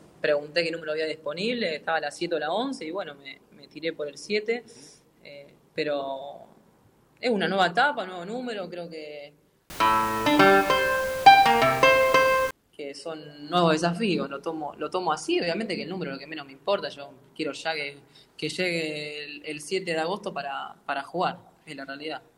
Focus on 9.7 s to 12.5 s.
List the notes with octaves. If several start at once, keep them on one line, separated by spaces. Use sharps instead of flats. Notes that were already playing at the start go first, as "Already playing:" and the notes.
A2
D4
G3
C5
G5
A#3
C3
C5
C5